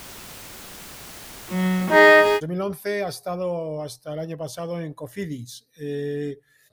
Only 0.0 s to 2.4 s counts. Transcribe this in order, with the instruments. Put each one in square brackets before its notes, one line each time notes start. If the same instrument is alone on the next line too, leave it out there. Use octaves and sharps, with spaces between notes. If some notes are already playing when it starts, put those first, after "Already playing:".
[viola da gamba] F#3
[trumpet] D#4 [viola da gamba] G#4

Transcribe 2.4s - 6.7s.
2011 ha estado hasta el año pasado en Cofidis. Eh,